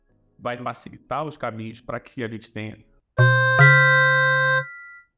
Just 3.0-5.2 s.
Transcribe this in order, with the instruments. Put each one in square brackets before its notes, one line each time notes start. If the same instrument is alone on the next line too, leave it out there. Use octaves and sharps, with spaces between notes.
[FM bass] B2 [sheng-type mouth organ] C5
[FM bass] C#3 [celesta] F6 B6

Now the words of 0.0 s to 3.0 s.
vai facilitar os caminhos para que a gente tenha